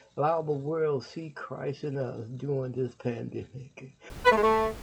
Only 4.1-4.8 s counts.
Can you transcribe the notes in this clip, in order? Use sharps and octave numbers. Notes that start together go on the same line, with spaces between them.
B4
A3
G#3
A3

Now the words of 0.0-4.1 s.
Allow the world see Christ in us during this pandemic.